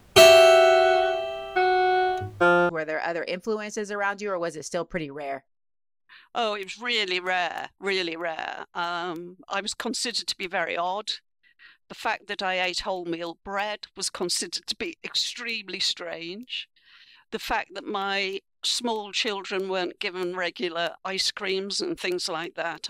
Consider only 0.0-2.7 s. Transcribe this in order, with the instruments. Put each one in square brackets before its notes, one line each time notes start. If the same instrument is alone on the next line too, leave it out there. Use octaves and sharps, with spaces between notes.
[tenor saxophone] F#4 [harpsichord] G4 E5
[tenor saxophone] F#4
F3